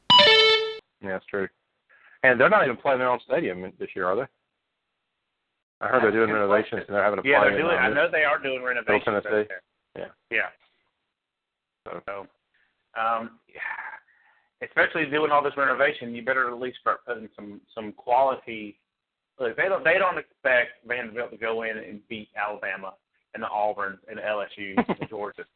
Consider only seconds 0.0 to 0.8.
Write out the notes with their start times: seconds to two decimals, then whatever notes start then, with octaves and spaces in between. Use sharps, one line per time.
0.11 B5
0.19 D5
0.27 A4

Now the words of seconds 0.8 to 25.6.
yeah, that's true. And they're not even playing their own stadium this year, are they? I heard they're doing a renovations and they're having to Yeah, they're doing. I know they are doing renovations. Tennessee. over there. Yeah. Yeah. So, So, um, especially doing all this renovation, you better at least start putting some some quality. Look, they don't they don't expect Vanderbilt to go in and beat Alabama and the Auburn and the LSU and Georgia.